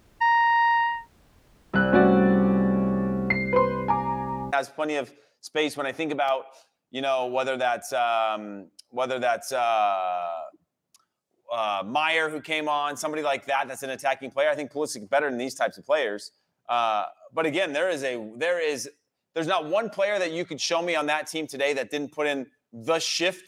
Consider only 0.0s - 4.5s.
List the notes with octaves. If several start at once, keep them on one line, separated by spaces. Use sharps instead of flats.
A#5
C2 E6 F#6
A3 C#4 F#4 D5
C7
B4 C5 C6
G#5 A#5 D6